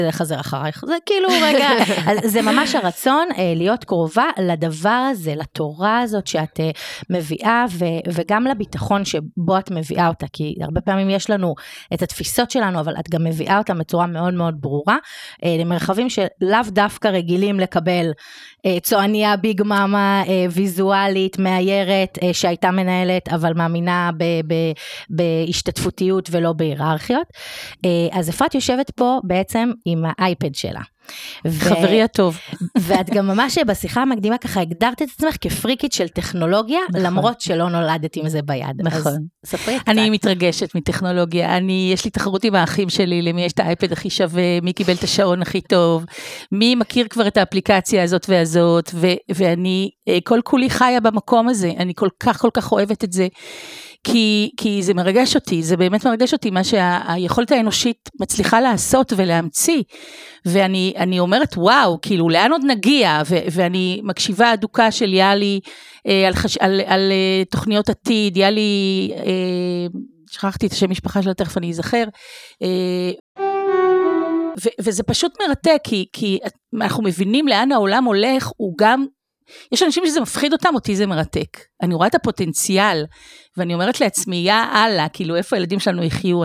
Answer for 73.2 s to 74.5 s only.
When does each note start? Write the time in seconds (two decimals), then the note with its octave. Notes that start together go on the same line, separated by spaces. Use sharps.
73.38 G4
73.69 F#4
74.02 E4